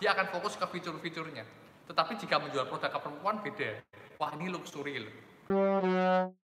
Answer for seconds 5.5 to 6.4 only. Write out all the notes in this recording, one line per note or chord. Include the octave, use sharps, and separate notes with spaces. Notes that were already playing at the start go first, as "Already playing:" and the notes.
Already playing: G3
F#3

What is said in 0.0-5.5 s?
Dia akan fokus ke fitur-fiturnya. Tetapi jika menjual produk ke perempuan beda. Wah ini luxury loh.